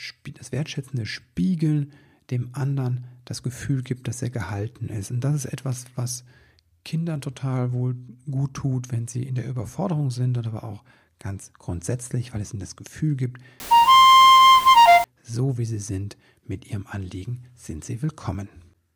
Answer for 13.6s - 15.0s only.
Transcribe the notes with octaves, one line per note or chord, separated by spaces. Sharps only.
A#5
C6
C6
A#5
F5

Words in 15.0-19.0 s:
so wie sie sind, mit ihrem Anliegen sind sie willkommen.